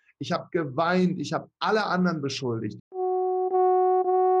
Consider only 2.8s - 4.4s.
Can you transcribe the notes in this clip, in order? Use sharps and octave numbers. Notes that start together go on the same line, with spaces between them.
F#4
F#4
F#4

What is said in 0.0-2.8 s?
ich hab geweint, ich habe alle anderen beschuldigt.